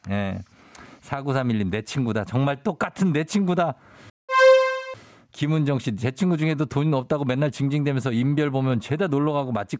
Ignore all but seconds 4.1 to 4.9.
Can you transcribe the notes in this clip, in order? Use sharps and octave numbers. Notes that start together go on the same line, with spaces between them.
C5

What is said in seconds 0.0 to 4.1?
예. 4931님 내 친구다. 정말 똑같은 내 친구다.